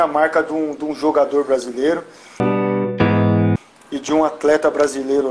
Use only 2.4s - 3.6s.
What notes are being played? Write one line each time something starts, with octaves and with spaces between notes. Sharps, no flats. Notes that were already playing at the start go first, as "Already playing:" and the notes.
Already playing: B2 G3 B3 D4 F#4
G#2 E3 G#3 B3